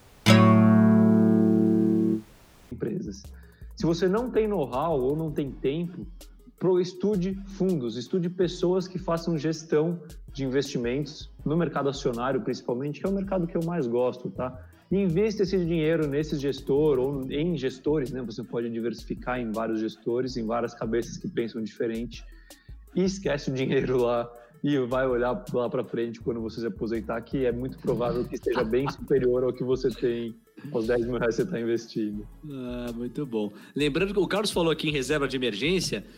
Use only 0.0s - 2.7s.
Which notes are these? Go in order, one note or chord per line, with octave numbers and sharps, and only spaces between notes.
A2 F#3 C#5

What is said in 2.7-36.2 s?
empresas. Se você não tem know-how ou não tem tempo, pro estude fundos, estude pessoas que façam gestão de investimentos no mercado acionário, principalmente, que é o mercado que eu mais gosto, tá? Invista esse dinheiro nesse gestor ou em gestores, né? Você pode diversificar em vários gestores, em várias cabeças que pensam diferente. E esquece o dinheiro lá e vai olhar lá para frente quando você se aposentar, que é muito provável que esteja bem superior ao que você tem os 10 mil reais você está investindo. Ah, muito bom. Lembrando que o Carlos falou aqui em reserva de emergência,